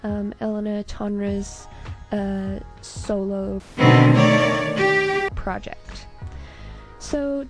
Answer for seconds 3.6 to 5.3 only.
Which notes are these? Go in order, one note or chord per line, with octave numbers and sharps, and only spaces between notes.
B2 D3 D#3 A3 B3 C4
D#3 A3 C#5 D5
G4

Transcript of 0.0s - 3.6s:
um, Elena Tonra's uh, solo